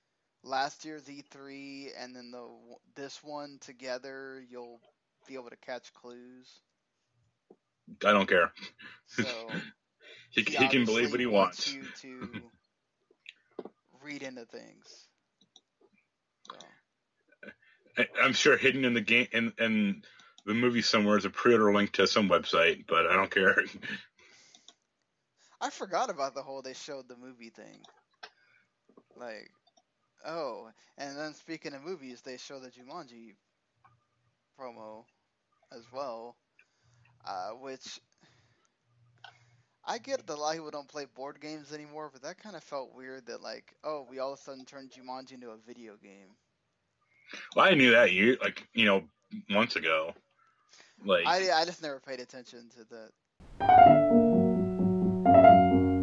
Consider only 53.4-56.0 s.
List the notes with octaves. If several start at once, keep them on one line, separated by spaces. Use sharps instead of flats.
G5
F#5
F5
D3 E5
A#3
F#3
F#3
F#3
F#3
F#2 F5
E5
F#3 F5
F#2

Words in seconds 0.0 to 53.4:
last year's E3 and then the this one together, you'll be able to catch clues. I don't care. So He, he can believe what he wants. you to read into things. So, I'm sure hidden in the game in, in the movie somewhere is a pre-order link to some website, but I don't care. I forgot about the whole they showed the movie thing. Like, oh, and then speaking of movies, they show the Jumanji promo as well, uh, which I get that a lot of people don't play board games anymore, but that kind of felt weird that like, oh, we all of a sudden turned Jumanji into a video game. well, I knew that you like you know months ago. Like I, I just never paid attention to the